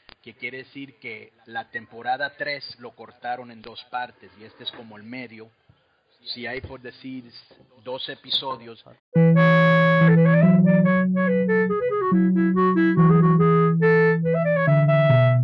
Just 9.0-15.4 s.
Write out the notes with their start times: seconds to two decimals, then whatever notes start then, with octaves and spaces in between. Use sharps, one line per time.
9.15 E3 B4
9.36 C#5
10.01 E3
10.08 A4
10.17 B4
10.26 C#5
10.33 D5
10.42 F#3 E5
10.65 D5
10.85 C#5
11.16 C#5
11.28 B4
11.48 A4
11.70 G#4
11.81 B4
11.91 G#4
12.01 F#4
12.12 F#3 E4
12.34 E4
12.55 F#4
12.76 E4
12.97 E3 F#4
13.10 G#4
13.22 F#4
13.39 G#4
13.82 A4
14.25 B4
14.35 E5
14.45 D5
14.56 C#5
14.67 D3 E5
14.88 E5
15.10 B2